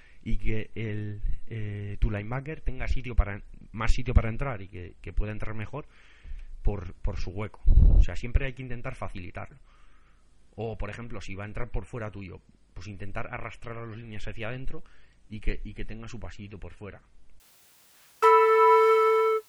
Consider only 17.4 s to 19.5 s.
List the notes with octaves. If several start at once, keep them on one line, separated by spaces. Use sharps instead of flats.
A4 B5 E6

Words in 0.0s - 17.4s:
y que el, eh, tu linebacker tenga sitio para más sitio para entrar y que, que pueda entrar mejor por, por su hueco. O sea, siempre hay que intentar facilitarlo. O, por ejemplo, si va a entrar por fuera tuyo, pues intentar arrastrar a las líneas hacia adentro y que, y que tenga su pasito por fuera.